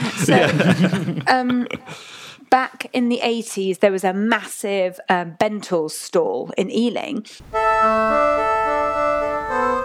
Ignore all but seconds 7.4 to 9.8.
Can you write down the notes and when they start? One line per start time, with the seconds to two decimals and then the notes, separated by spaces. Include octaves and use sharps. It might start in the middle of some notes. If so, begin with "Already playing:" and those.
7.54 A4 E5
7.82 A3
8.10 D4
8.37 A4
8.66 D4
8.93 D4
9.21 A4
9.50 B3 C5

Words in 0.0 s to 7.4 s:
So, um, back in the 80s, there was a massive um, Bentalls stall in Ealing